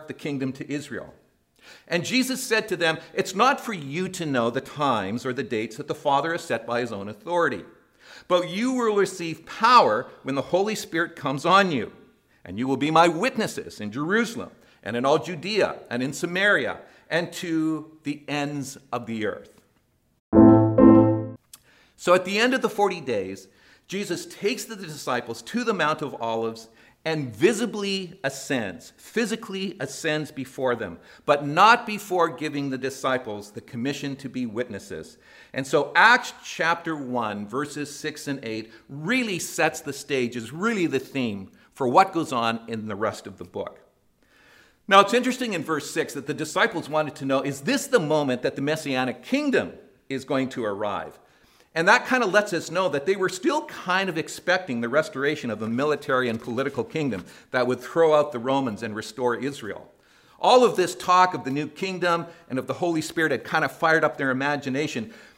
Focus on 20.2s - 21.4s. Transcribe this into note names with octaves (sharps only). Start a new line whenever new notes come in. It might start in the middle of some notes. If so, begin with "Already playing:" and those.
A2 A3 C4
A2 A3 C4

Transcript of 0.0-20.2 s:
the kingdom to Israel? And Jesus said to them, It's not for you to know the times or the dates that the Father has set by his own authority, but you will receive power when the Holy Spirit comes on you, and you will be my witnesses in Jerusalem and in all Judea and in Samaria and to the ends of the earth.